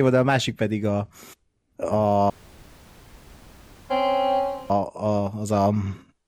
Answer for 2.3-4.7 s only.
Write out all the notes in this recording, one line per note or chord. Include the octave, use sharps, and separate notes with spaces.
C4 C#4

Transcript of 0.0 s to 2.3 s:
évad, a másik pedig a, a,